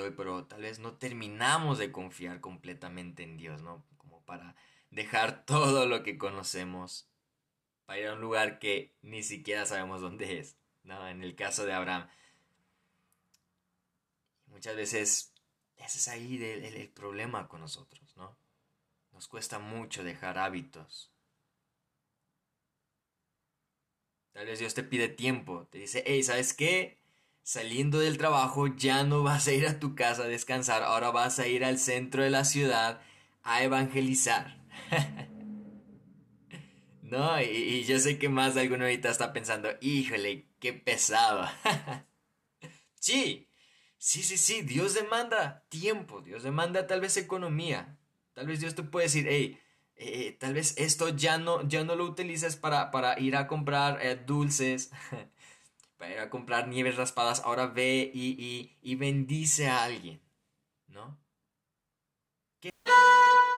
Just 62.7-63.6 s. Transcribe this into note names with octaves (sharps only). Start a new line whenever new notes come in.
B4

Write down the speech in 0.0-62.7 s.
hoy, pero tal vez no terminamos de confiar completamente en Dios, ¿no? Como para dejar todo lo que conocemos para ir a un lugar que ni siquiera sabemos dónde es, ¿no? En el caso de Abraham. Muchas veces ese es ahí el, problema con nosotros, ¿no? Nos cuesta mucho dejar hábitos. Tal vez Dios te pide tiempo, te dice, hey, ¿sabes qué? Saliendo del trabajo ya no vas a ir a tu casa a descansar, ahora vas a ir al centro de la ciudad a evangelizar. no, y, yo sé que más de alguno ahorita está pensando, híjole, qué pesado. sí, sí, sí, sí, Dios demanda tiempo, Dios demanda tal vez economía. Tal vez Dios te puede decir, hey, eh, tal vez esto ya no, ya no lo utilices para, para ir a comprar eh, dulces, para ir a comprar nieves raspadas, ahora ve y, y, y bendice a alguien, ¿no? ¿Qué